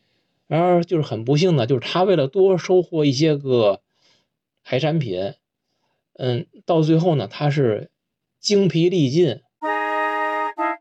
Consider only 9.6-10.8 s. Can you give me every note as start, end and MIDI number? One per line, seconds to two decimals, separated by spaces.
9.62 10.47 63
9.62 10.47 68
9.62 10.47 75
9.62 10.47 82
10.56 10.70 63
10.56 10.70 64
10.56 10.70 77
10.56 10.70 81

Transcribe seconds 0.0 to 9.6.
然而，就是很不幸的，就是他为了多收获一些个。海产品，嗯，到最后呢，它是精疲力尽，